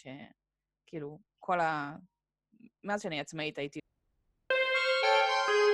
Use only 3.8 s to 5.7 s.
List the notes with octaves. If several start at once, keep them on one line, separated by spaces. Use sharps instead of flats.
C5
C#6 F6
A4 C#5 G5 F6
C6 G6
G#4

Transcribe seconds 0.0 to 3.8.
ש... כאילו, כל ה... מאז שאני עצמאית הייתי